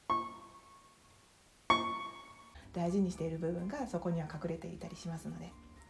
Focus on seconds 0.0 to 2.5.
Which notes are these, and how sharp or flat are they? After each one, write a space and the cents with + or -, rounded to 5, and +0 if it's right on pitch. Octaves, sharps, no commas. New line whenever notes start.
C#6 -20
C#6 +0